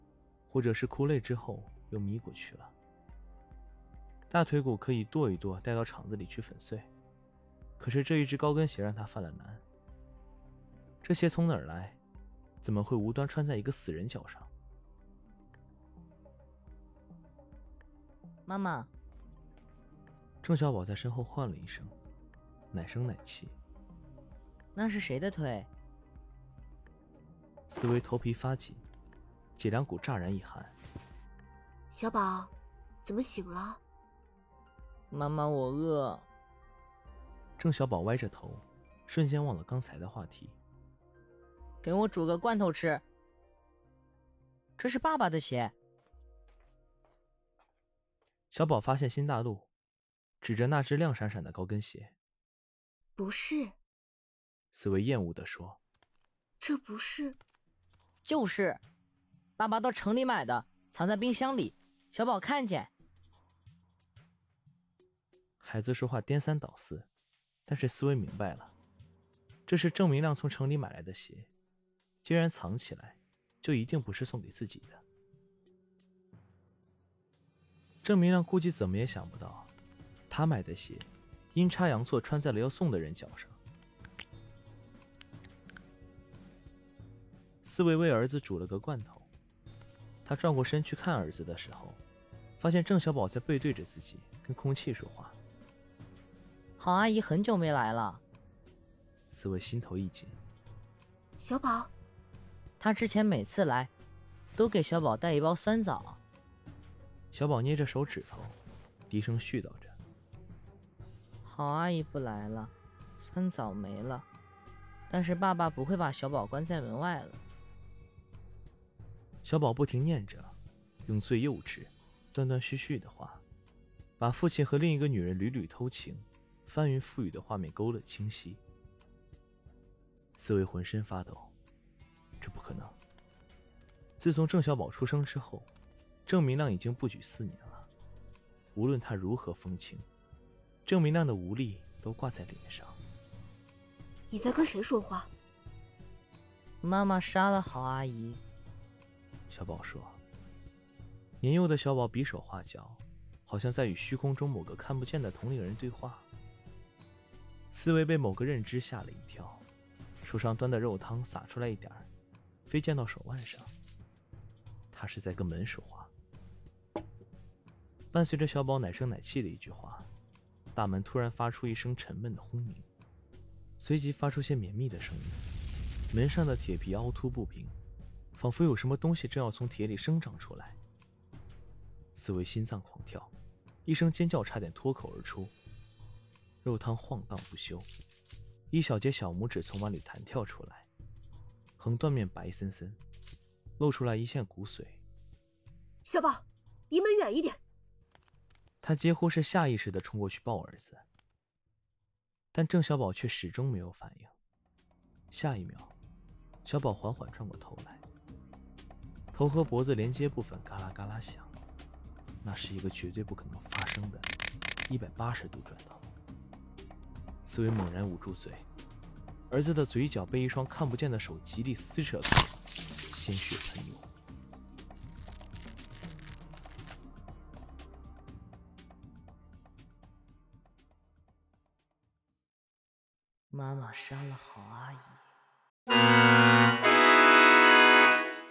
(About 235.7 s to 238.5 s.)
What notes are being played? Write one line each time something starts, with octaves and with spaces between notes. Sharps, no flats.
A#2 B3 F#4 F6
B3 D#4 E4 F#4 G#4 B4